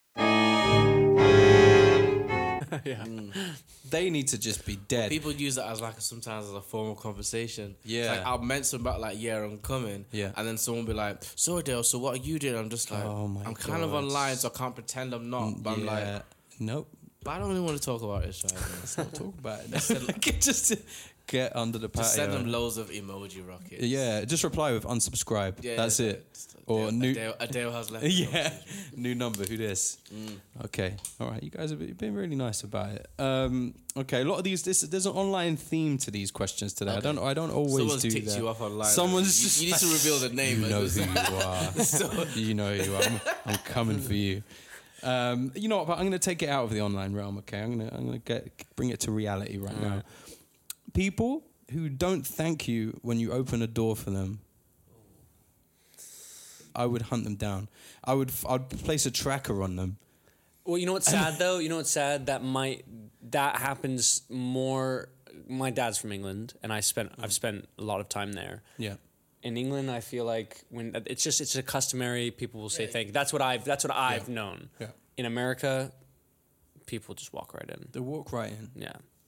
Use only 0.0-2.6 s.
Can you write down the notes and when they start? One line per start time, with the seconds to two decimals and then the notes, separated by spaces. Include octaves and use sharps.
0.18 A2 D#4 D5 D#5 G#5
0.63 A1 D3 G4
1.16 A1 G#2 D3 F3 C#4 E4 G#4
2.28 F2 F#4 A4